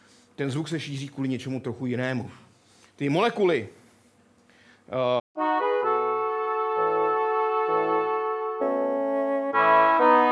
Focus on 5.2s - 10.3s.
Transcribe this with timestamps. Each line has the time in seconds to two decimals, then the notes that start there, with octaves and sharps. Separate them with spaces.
5.37 D#4 F#4
5.60 G#4 B4
5.83 B2 F#4 A4
6.76 A2 E3
7.68 A2 E3
8.61 B2 A3 C#4
9.53 A2 E3 C#4 E4
9.99 B3 D#4